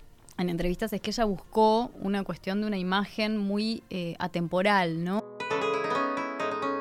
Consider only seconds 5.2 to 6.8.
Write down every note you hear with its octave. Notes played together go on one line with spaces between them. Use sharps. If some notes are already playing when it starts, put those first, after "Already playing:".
Already playing: B2 G#3
B4
C#3 E3 G#3 A4
G#4
E4
D#4
B3 C#4
E4
A2 G#3 D#4
D#4
C#4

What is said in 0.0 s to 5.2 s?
en entrevistas es que ella buscó una cuestión de una imagen muy eh, atemporal, ¿no?